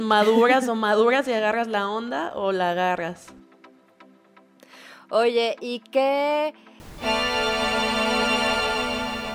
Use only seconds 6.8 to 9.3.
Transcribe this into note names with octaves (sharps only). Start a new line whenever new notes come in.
A3 B3 A4 D5 F6